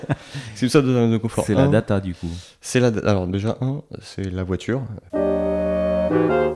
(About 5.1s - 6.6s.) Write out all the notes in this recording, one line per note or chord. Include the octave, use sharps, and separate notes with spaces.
D#2 F#3 D4 G4 D5 D#5
G#2 E3 D#4 F#4 G4
D#2 F#4 G#4 C5 F5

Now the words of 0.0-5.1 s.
c'est ça de zone de confort. C'est la data du coup. C'est la. Alors déjà un, c'est la voiture.